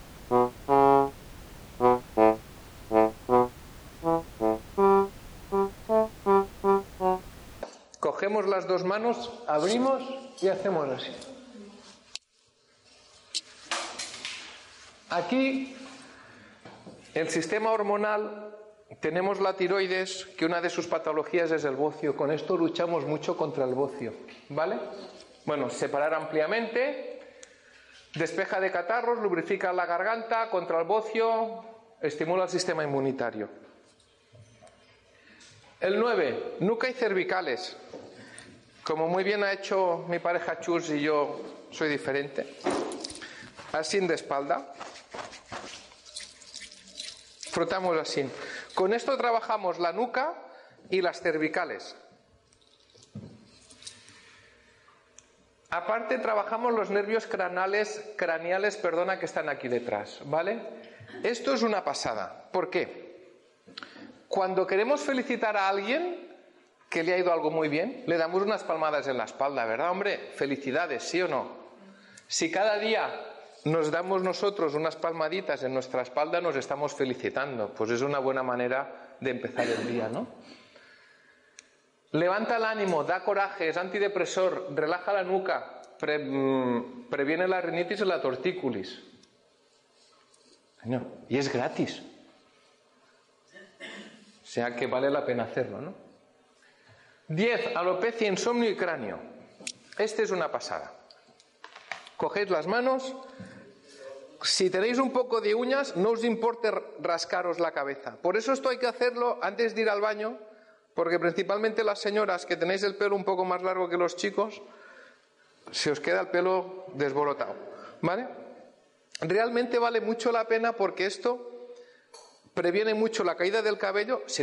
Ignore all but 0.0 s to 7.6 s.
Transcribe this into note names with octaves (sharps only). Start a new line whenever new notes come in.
B2
C#3
B2
A2
A2
B2
E3
A2
G3
G3
A3
G3
G3
F#3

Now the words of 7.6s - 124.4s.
Cogemos las dos manos, abrimos y hacemos así. Aquí, el sistema hormonal, tenemos la tiroides, que una de sus patologías es el bocio. Con esto luchamos mucho contra el bocio. ¿Vale? Bueno, separar ampliamente, despeja de catarros, lubrifica la garganta contra el bocio, estimula el sistema inmunitario. El 9, nuca y cervicales. Como muy bien ha hecho mi pareja Chus y yo soy diferente. Así de espalda. Frotamos así. Con esto trabajamos la nuca y las cervicales. Aparte trabajamos los nervios craneales, craneales, perdona, que están aquí detrás, ¿vale? Esto es una pasada. ¿Por qué? Cuando queremos felicitar a alguien que le ha ido algo muy bien, le damos unas palmadas en la espalda, ¿verdad, hombre? Felicidades, ¿sí o no? Si cada día nos damos nosotros unas palmaditas en nuestra espalda, nos estamos felicitando. Pues es una buena manera de empezar el día, ¿no? Levanta el ánimo, da coraje, es antidepresor, relaja la nuca, mm, previene la rinitis y la tortícolis. y es gratis. O sea que vale la pena hacerlo, ¿no? 10. Alopecia, insomnio y cráneo. Este es una pasada. Cogéis las manos. Si tenéis un poco de uñas, no os importe rascaros la cabeza. Por eso esto hay que hacerlo antes de ir al baño, porque principalmente las señoras que tenéis el pelo un poco más largo que los chicos, se os queda el pelo desborotado. ¿Vale? Realmente vale mucho la pena porque esto previene mucho la caída del cabello. Si